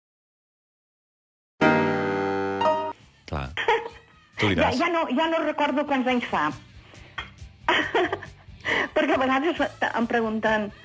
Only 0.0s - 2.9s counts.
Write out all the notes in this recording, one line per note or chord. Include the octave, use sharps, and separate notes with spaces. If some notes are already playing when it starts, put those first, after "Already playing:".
G2 D#3 A#3
D#5 A#5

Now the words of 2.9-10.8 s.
Clar. Tu Ja, diràs. ja, no, ja no recordo quants anys fa. A vegades em pregunten